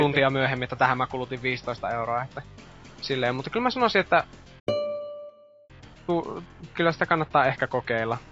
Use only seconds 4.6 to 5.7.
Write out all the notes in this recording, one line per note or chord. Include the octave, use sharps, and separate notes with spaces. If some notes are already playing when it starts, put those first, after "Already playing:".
D5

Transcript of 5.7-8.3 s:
tu, kyllä sitä kannattaa ehkä kokeilla.